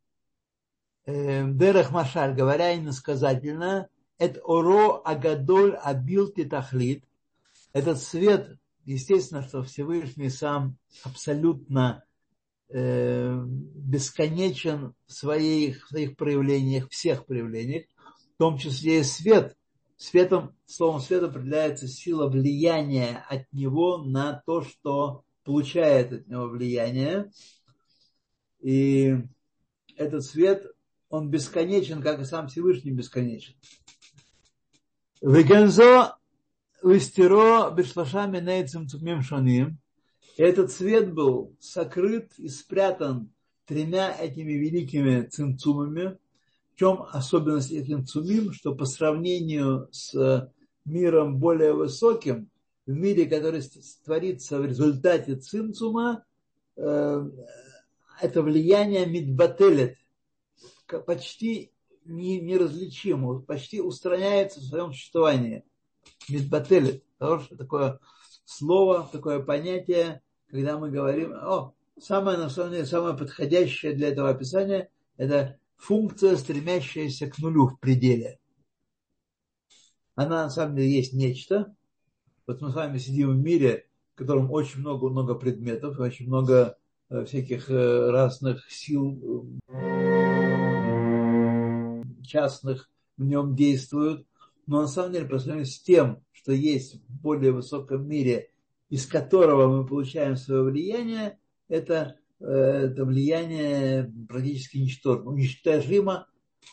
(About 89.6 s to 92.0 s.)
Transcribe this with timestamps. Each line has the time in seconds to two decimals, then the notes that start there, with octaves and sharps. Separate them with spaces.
89.75 C3 F#3 A#4
90.85 A#2